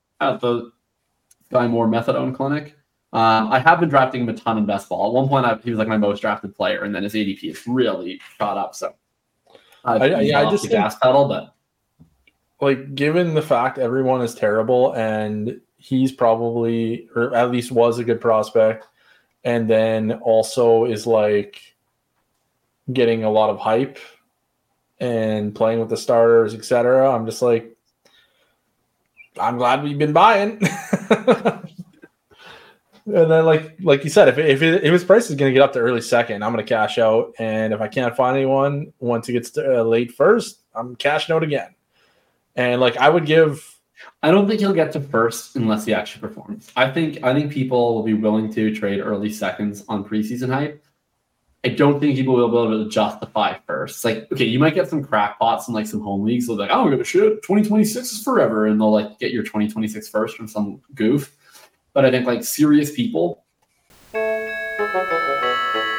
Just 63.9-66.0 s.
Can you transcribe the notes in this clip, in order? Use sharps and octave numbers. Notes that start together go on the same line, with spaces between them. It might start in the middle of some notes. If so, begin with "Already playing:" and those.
A3 G#6 C#7 E7
G#6 C#7 E7
G#3 E6 A6 C#7
F#3
E3 E6 A6 C#7
C#3
B2 C#6 E6 G#6 B6 F#7
A2 C#6 E6 G#6 B6 F#7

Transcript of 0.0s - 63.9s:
at the Skyy Moore methadone clinic. Um, I have been drafting him a ton in best ball. At one point, I, he was like my most drafted player, and then his ADP has really shot up. So I've I- yeah, I just the think- gas pedal, but like given the fact everyone is terrible and he's probably or at least was a good prospect and then also is like getting a lot of hype and playing with the starters etc i'm just like i'm glad we've been buying and then like like you said if, if, it, if his price is going to get up to early second i'm going to cash out and if i can't find anyone once it gets to uh, late first i'm cashing out again and like I would give I don't think he'll get to first unless he actually performs. I think I think people will be willing to trade early seconds on preseason hype. I don't think people will be able to justify first. Like, okay, you might get some crackpots and like some home leagues. They'll be like, oh, I'm gonna shit, 2026 is forever, and they'll like get your 2026 first from some goof. But I think like serious people